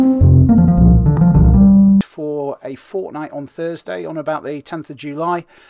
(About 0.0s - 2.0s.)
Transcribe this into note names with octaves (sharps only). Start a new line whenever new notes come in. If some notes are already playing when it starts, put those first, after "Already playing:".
Already playing: C4
F2 C3
A#3
F3
F3
C2 A#2
D3
F3
C2 A#2 D3
F3
G3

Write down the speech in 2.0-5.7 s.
for a fortnight on Thursday, on about the 10th of July,